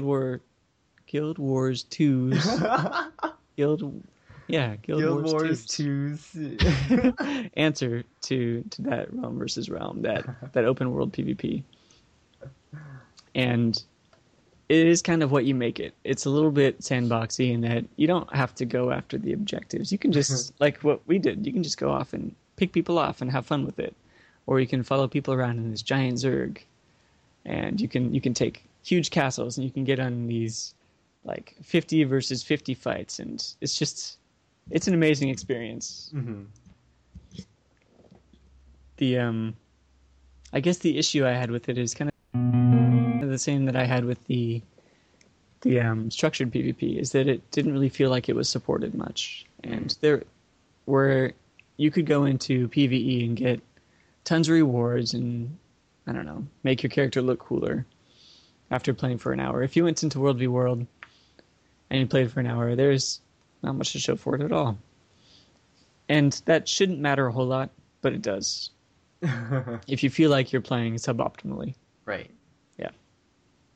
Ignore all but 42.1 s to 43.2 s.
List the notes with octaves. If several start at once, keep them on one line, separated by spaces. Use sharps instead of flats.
B2
B2
A#3
A#3